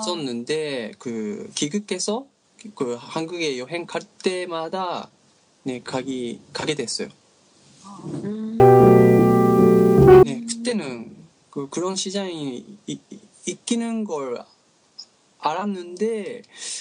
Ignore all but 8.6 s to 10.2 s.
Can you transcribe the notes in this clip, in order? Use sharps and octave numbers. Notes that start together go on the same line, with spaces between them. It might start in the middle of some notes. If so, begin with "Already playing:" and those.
Already playing: B2 G4
F#3 A3
B2
F#3 A3
C#2 G4
F#4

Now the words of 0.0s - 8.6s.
없었는데 그 기극해서 그 한국에 여행 갈 때마다 네 가기 가게 됐어요. 음.